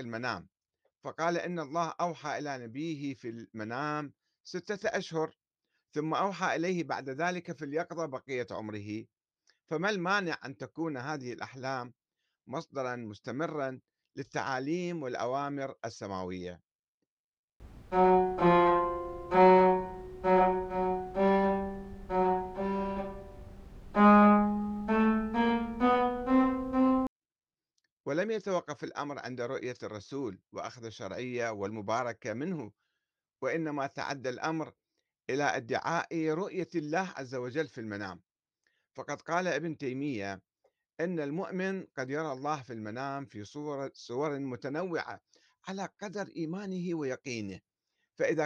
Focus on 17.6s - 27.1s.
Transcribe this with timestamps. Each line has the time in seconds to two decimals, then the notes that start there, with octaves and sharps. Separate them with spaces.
17.92 F#3
18.39 F3
19.32 F#3
20.24 F#3
20.70 F#3
21.16 G3
22.10 F#3
22.57 G3
23.95 G#3
24.88 A3
25.34 A#3
25.81 B3
26.27 C4
26.73 C4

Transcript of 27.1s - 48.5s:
ولم يتوقف الأمر عند رؤية الرسول وأخذ الشرعية والمباركة منه وإنما تعدى الأمر إلى ادعاء رؤية الله عز وجل في المنام. فقد قال ابن تيمية أن المؤمن قد يرى الله في المنام في صور, صور متنوعة على قدر إيمانه ويقينه. فإذا